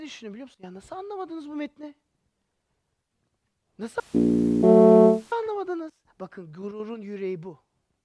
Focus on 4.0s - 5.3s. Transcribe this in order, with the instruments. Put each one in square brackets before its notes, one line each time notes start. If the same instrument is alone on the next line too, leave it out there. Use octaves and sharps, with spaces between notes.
[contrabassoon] A#1
[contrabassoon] F#3 [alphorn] A3